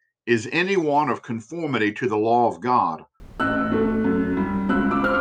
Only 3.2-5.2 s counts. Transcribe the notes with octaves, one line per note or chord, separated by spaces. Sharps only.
A1 E6 F#6
A3
F#2
G3
C#2 E6 F#6
D6 E6
C4 F6